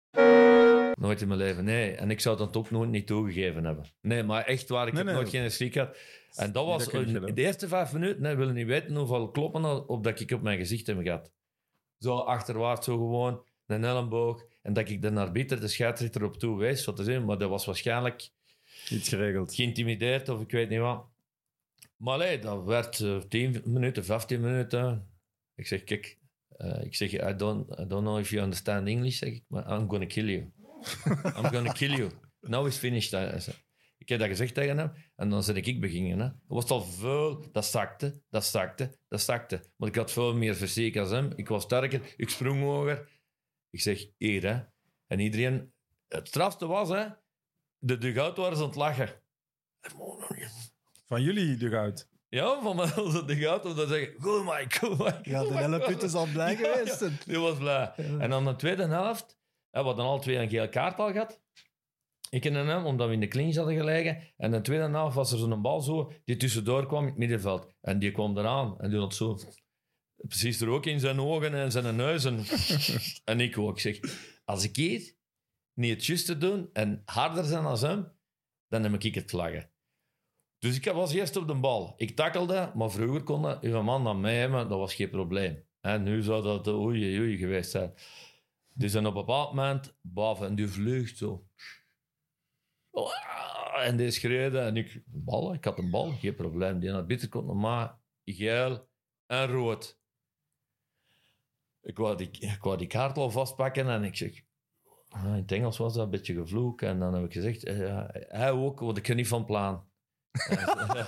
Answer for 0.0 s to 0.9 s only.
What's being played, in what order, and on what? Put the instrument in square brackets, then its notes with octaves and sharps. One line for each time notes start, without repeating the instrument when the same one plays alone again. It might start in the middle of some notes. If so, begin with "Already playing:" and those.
[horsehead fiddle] B3 [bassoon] C#4 [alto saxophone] A#4